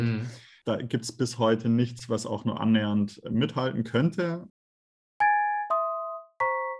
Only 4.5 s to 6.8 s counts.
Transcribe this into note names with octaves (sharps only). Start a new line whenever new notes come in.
G#5 G#6 A6 D7
E5 C6 D#6
C5 A#5 C#6 B6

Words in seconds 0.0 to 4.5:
Mhm. Da gibt es bis heute nichts, was auch nur annähernd mithalten könnte.